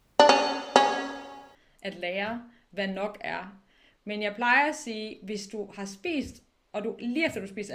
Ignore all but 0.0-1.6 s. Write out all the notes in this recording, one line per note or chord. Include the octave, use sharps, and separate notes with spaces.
D4
C#4
C#4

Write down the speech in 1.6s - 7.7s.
at lære, hvad nok er. Men jeg plejer at sige, hvis du har spist, og du lige efter du spiser